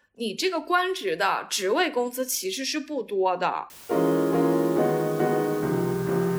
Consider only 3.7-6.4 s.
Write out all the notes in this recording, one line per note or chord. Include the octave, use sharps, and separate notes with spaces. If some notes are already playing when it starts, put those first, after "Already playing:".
E3 G#3 C#4 F4 A#4
E3 G#3 C#4 F4 A#4
D#3 G#3 B3 D#4 F#4
D#3 G#3 B3 D#4 F#4
C#2 C3 F3
C#2 C3 F3